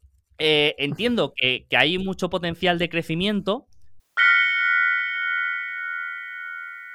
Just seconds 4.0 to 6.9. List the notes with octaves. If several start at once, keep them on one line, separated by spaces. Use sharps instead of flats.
F6 F#6 A#6 B6 C#7 G7